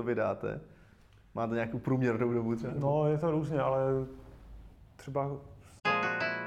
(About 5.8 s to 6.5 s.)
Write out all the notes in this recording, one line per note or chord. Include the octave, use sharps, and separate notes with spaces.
A#2 F3 G#3 G#4
F#4
E4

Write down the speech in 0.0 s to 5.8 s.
vydáte, máte nějakou průměrnou dobu třeba? No, je to různě, ale třeba